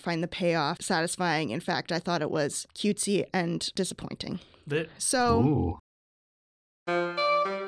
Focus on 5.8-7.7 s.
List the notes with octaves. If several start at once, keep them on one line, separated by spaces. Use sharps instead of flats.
F3
D5
G3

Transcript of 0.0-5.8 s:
find the payoff satisfying. In fact, I thought it was cutesy and disappointing. The- So Ooh.